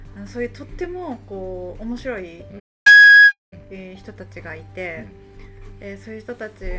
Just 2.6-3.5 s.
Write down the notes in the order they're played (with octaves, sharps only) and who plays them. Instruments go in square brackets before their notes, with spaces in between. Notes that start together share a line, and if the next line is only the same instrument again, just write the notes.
[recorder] G#6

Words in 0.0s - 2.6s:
そういうとってもこう面白い、